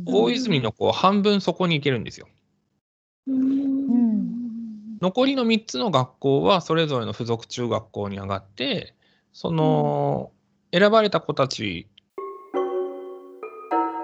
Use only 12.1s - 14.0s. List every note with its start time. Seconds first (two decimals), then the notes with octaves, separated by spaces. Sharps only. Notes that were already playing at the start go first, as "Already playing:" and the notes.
12.18 G4
12.54 C#4 F#4 B4 C#5 C#6
13.43 A4
13.71 E4 A#4 C5 D5 F#5 A#5